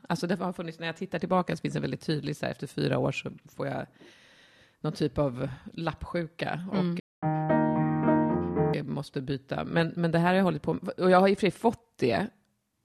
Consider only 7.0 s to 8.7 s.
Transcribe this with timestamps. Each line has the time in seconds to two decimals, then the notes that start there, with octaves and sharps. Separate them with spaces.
7.23 D#3
7.49 A#3 D#4
7.76 D#3
8.03 A#3 D#4
8.29 F2
8.56 D#3 A3